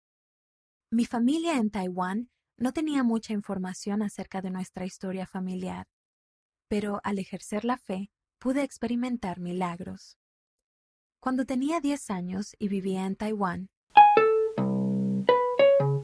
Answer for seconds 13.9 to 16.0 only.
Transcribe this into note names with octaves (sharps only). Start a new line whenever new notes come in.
G#5
A4
C2
B4
C#5
C#3